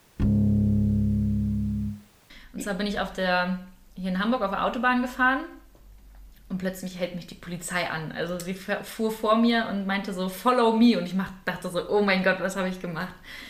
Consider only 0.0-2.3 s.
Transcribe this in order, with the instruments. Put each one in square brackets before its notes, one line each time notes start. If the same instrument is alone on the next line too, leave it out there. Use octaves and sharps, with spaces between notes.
[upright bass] C#2 G#2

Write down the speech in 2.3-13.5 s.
Und zwar bin ich auf der, hier in Hamburg auf der Autobahn gefahren und plötzlich hält mich die Polizei an. Also sie fuhr vor mir und meinte so, follow me. Und ich mach, dachte so, oh mein Gott, was habe ich gemacht?